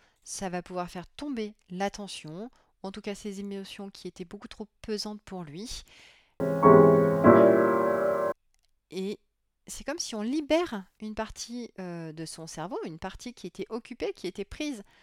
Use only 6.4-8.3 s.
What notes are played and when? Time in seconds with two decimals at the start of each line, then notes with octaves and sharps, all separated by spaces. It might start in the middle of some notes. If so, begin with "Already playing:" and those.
Already playing: C3 E3 G#3 C#4
6.63 C3 E3 G#3 C#4 C#6
7.24 A#2 G3 C#4 E4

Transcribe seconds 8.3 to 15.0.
Et c'est comme si on libère une partie euh, de son cerveau, une partie qui était occupée, qui était prise